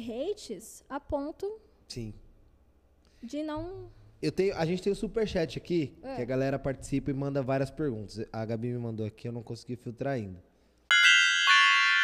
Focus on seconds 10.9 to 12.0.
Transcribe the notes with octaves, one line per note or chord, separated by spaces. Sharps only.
F6 F#6 G#6 C7 F#7
F#6 G6 B6 E7 F7 G7
C#6 F#6 A6 D7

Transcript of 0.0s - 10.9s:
hates a ponto Sim. de não. Eu tenho, a gente tem o superchat aqui, É. que a galera participa e manda várias perguntas. A Gabi me mandou aqui, eu não consegui filtrar ainda.